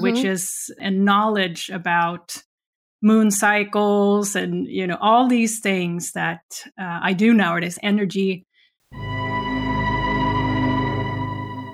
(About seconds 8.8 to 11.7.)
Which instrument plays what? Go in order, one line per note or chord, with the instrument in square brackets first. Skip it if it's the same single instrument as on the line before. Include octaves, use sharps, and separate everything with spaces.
[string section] G#1 C3 B5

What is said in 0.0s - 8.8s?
which is a knowledge about moon cycles and you know all these things that uh, I do nowadays, energy